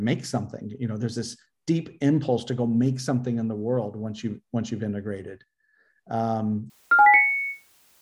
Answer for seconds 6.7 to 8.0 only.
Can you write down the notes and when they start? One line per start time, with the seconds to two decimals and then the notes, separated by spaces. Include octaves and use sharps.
6.91 F6
6.99 G#5
7.06 B6
7.14 C#7